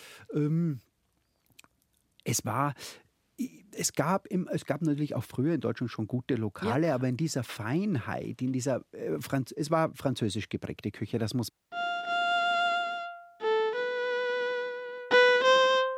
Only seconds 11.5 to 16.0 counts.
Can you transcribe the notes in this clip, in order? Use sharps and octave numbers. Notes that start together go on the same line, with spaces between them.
F5
F5
A4
B4
B4
C5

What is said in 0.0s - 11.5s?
Ähm, es war es gab, im, es gab natürlich auch früher in Deutschland schon gute Lokale, ja. aber in dieser Feinheit, in dieser, äh, Franz, es war französisch geprägte Küche, das muss